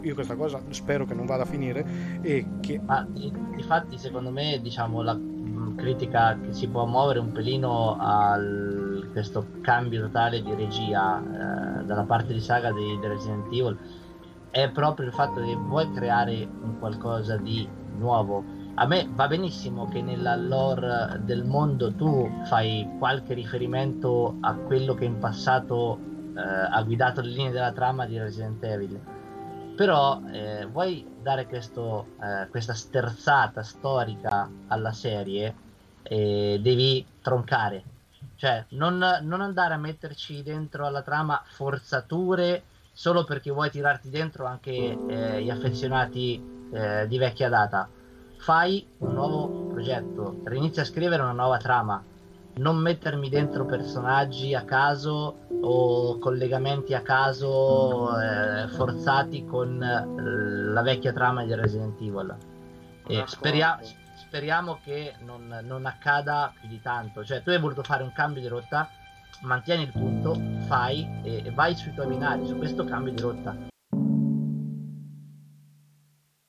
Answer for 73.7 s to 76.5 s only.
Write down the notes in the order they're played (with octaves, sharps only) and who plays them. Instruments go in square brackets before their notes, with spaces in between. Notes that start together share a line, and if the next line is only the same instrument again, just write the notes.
[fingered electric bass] D3 G3 A3 C#4